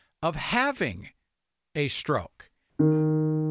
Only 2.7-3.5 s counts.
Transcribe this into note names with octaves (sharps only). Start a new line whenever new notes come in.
D#3